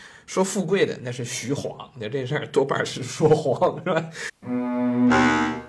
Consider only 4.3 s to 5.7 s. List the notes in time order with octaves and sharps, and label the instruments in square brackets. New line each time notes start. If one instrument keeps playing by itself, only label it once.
[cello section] B2
[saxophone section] D#2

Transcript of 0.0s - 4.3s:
说富贵的那是虚晃，那这事儿多半是说谎，是吧？